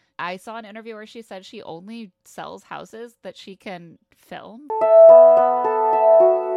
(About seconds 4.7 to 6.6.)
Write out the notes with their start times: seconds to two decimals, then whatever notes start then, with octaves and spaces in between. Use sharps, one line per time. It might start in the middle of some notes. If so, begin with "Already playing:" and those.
Already playing: A4
4.81 E5
5.09 B3
5.37 B3
5.64 A4
5.93 E5
6.20 F#4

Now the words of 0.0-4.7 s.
I saw an interview where she said she only sells houses that she can film